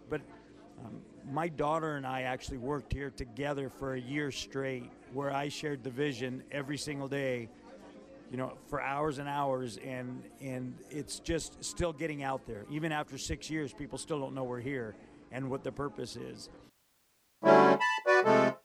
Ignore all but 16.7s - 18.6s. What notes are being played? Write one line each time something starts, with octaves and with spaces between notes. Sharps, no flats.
D3 F#3 G3 A3 C#4 E4
A5 B5
F#4 B4 D5
C3 F3 G#3 A3 A4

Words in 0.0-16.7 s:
But um, my daughter and I actually worked here together for a year straight, where I shared the vision every single day you know, for hours and hours, and and it's just still getting out there. Even after six years, people still don't know we're here and what the purpose is.